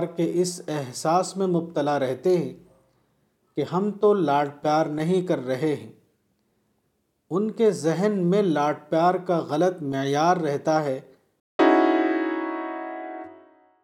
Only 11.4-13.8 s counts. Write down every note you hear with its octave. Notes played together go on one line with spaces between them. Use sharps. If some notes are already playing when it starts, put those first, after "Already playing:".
C#4 D#4 E4 F#4 G#4